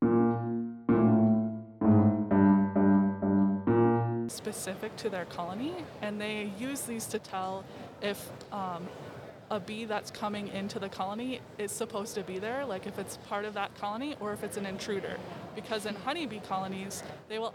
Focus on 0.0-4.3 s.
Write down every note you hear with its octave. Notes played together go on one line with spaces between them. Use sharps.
A#2
A#2
A2
A2
G#2
G2
G2
G2
A#2